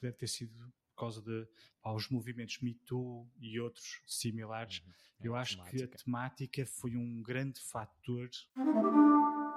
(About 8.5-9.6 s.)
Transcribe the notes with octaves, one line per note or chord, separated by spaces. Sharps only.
C4
D#4
A3
G4
D4